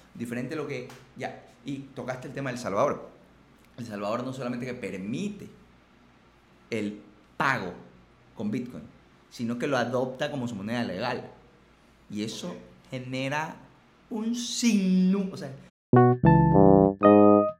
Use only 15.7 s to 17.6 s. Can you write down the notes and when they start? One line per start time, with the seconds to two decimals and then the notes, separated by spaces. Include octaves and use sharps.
15.93 B2 F#4
16.23 C#2 E3 A5
16.54 G2
17.03 G#2 D#5 D#6